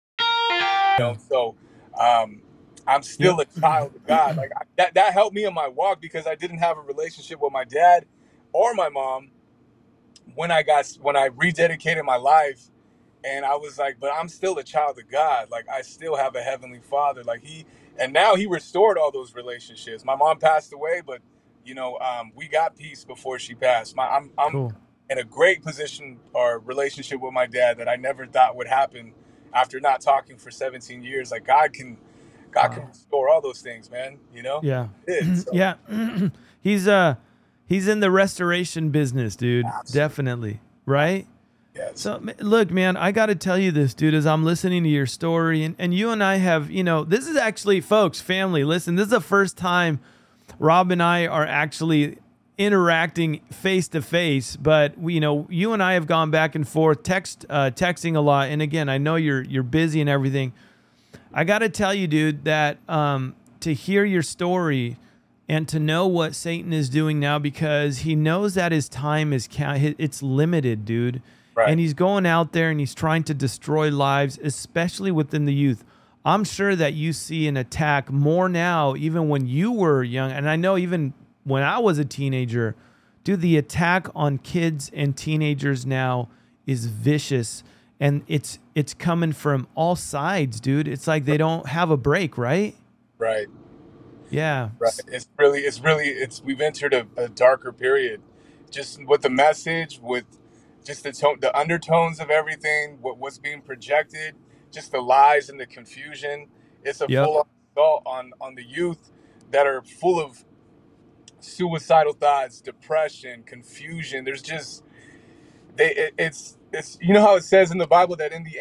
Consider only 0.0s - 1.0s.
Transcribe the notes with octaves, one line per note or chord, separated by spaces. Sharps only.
A#4
F4
G4